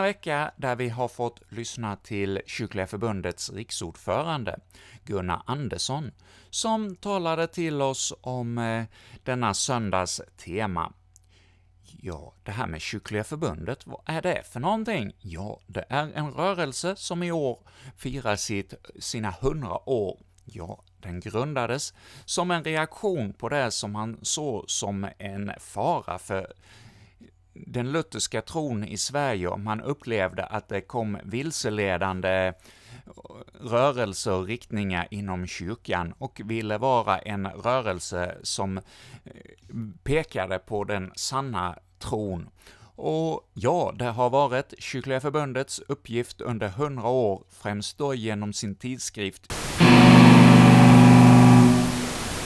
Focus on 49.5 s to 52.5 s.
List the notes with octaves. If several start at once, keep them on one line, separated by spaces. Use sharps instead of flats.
B2 F3